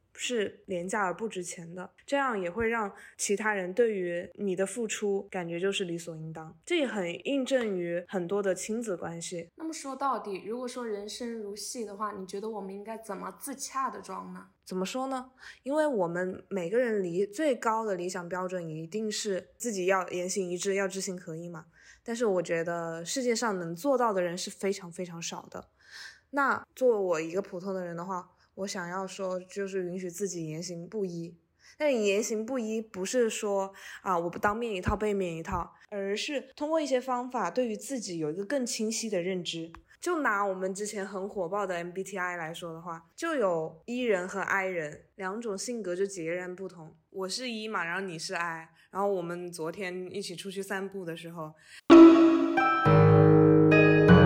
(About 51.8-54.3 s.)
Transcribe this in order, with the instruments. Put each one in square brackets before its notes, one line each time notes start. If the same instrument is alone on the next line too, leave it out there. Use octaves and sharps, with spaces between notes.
[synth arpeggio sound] C#4 E4 D#5
[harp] G5 E6
G#1
G#4 D#5
F1 F3 F#6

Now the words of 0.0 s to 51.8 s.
是廉价而不值钱的，这样也会让其他人对于你的付出感觉就是理所应当。这也很印证于很多的亲子关系。那么说到底，如果说人生如戏的话，你觉得我们应该怎么自洽的装呢？怎么说呢？因为我们每个人离最高的理想标准一定是自己要言行一致，要知行合一嘛。但是我觉得世界上能做到的人是非常非常少的。那作为我一个普通的人的话。我想要说，就是允许自己言行不一。但言行不一，不是说啊，我不当面一套背面一套，而是通过一些方法，对于自己有一个更清晰的认知。就拿我们之前很火爆的 MBTI 来说的话，就有 E 人和 I 人两种性格就截然不同。我是 E 嘛，然后你是 I，然后我们昨天一起出去散步的时候，